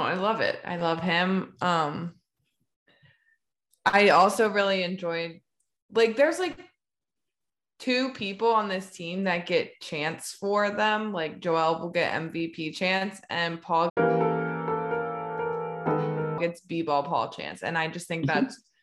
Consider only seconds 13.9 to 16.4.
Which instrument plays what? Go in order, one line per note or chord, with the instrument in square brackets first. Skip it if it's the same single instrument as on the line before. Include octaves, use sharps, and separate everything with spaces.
[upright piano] E3 G3 A#3 C#4 A#4
A4
A4
A#4
A#4
D#3 G#3 B3 A4
A#4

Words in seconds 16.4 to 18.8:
gets B-ball Paul chance. And I just think Mhm. that's